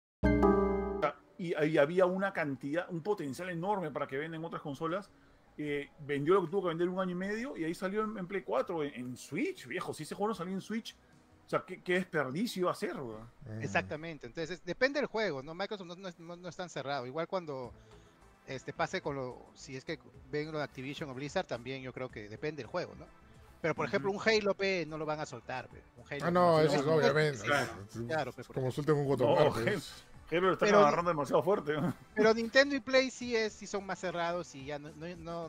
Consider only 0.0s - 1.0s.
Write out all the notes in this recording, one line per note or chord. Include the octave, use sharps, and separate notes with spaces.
B1 G#3 D4 G6 C7
G3 E4 G4 G#4